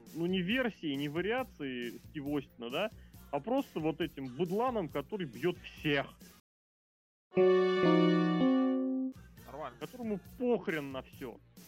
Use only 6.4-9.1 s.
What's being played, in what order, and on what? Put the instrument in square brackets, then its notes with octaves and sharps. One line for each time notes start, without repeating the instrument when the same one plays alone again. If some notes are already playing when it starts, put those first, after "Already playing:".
[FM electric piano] F#3 [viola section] F#4 D5
[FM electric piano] F3 D#4
C4